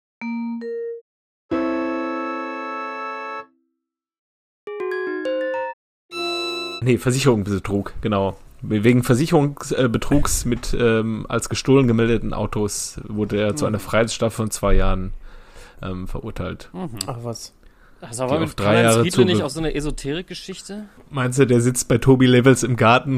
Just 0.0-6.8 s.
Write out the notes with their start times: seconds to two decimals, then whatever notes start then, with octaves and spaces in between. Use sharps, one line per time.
0.21 A#3
0.61 A#4
1.51 C4 E4 A4 C#5 E6
4.67 G#4
4.80 F#4
4.91 G#6
5.07 D#4
5.25 C5
5.41 A6
5.54 A#5
6.12 F#2 F4 E6